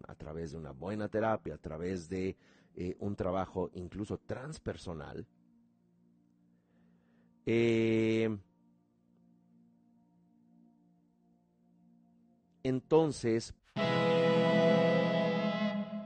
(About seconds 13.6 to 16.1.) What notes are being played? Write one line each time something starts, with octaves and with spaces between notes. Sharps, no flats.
C3 E3 F3 G#3 B3 B4 E5